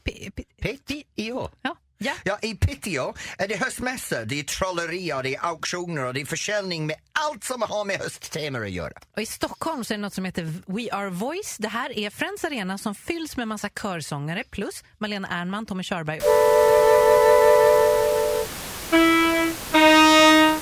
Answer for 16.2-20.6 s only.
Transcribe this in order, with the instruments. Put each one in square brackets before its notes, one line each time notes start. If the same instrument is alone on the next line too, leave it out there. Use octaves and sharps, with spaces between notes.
[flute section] A4 B4 D5
[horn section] E4
D#4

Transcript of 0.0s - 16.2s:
pi- pi- Piteå. Ja. Ja. Ja, i Piteå är det höstmässa, det är trolleri och det är auktioner och det är försäljning med allt som har med hösttema att göra. Och I Stockholm så är det något som heter We Are Voice. Det här är Friends Arena som fylls med massa körsångare plus Malena Ernman, Tommy Körberg